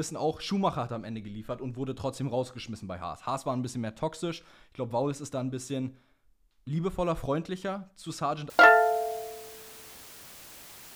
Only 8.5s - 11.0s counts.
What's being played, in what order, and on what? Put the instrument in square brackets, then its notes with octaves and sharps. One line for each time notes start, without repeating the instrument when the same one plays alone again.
[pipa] A4 E5 F5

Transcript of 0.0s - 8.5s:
wissen auch, Schumacher hat am Ende geliefert und wurde trotzdem rausgeschmissen bei Haas. Haas war ein bisschen mehr toxisch. Ich glaube, Wallace ist da ein bisschen liebevoller, freundlicher zu Sargent,